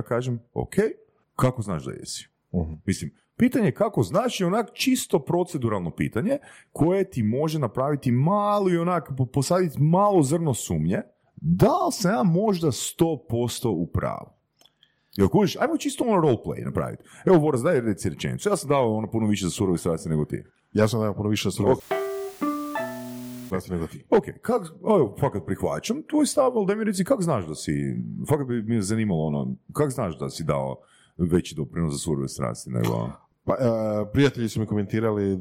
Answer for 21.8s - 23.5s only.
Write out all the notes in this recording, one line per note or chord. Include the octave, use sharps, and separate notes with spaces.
G4 E5 F#5
D4
B2 E5 A5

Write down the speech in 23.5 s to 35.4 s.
okay. nego ti. Ok, kak, evo, fakat prihvaćam tvoj stav, ali da mi reci kak znaš da si, fakat bi me zanimalo ono, kak znaš da si dao veći doprinos za surove strasti nego... Pa, e, prijatelji su mi komentirali Hmm.